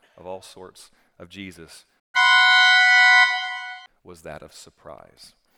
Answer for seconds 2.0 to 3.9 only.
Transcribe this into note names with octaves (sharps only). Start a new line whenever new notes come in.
F#5 B5 C6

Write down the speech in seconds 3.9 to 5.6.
was that of surprise.